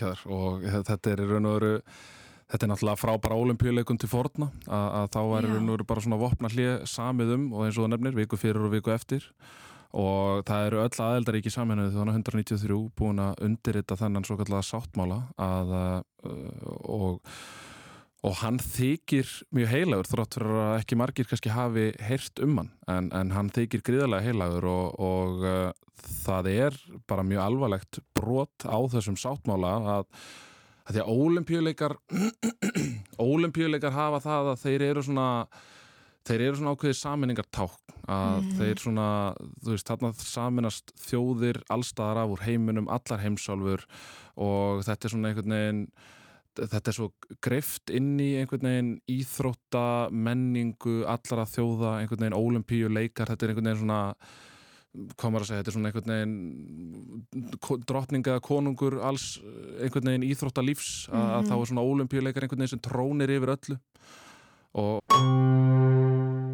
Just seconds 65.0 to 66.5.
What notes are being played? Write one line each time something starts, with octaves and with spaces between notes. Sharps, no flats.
C3 C#6